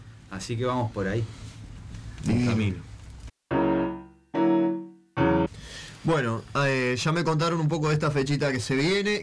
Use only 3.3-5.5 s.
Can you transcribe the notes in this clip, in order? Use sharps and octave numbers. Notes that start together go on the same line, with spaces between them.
C#2 C#3 F#3 A#3 E4
D3 F#3 A#3 E4
E2 C#3 F#3